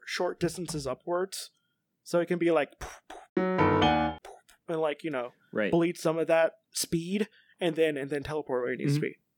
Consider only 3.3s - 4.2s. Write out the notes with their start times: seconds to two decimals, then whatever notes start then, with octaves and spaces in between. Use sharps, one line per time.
3.37 F#3
3.58 G1 D#3 A4 B5
3.81 D#2 D5 F#5 G#5 G7